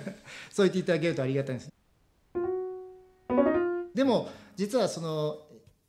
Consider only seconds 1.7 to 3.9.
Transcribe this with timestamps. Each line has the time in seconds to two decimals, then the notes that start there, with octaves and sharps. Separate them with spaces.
2.35 F4
2.44 F#4
3.30 B3
3.38 C#4
3.46 D#4
3.54 F4